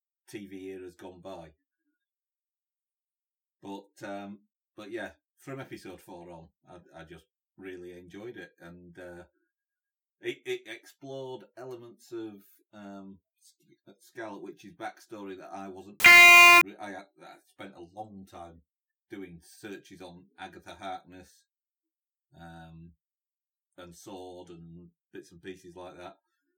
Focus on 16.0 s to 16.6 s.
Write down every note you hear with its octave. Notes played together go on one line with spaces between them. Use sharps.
F4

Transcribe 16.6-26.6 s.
Re- I, I spent a long time doing searches on Agatha Harkness, um, and Sword and bits and pieces like that.